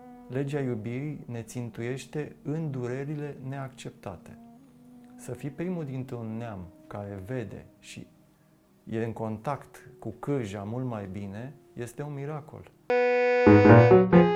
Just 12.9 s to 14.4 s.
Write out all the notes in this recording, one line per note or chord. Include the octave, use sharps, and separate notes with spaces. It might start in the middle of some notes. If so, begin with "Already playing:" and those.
Already playing: B3
G#2
G#2
A#2
F#3
F3 B3 G#4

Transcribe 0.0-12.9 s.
legea iubirii ne țintuiește în durerile neacceptate. Să fii primul dintr-un neam care vede și e în contact cu cârja mult mai bine, este un miracol.